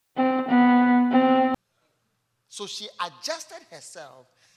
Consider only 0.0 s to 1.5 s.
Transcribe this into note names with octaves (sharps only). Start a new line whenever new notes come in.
C4
B3
C4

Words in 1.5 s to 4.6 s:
So she adjusted herself